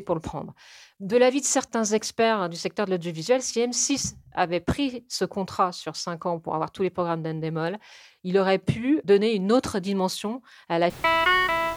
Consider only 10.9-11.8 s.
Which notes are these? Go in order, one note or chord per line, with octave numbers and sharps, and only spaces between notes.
E4
F#4
E4